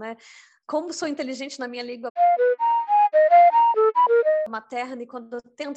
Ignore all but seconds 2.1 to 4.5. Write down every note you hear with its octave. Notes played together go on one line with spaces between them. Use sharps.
F5
B4
A#5
G#5
D#5
F5
A#5
A4
B5
A#4
D#5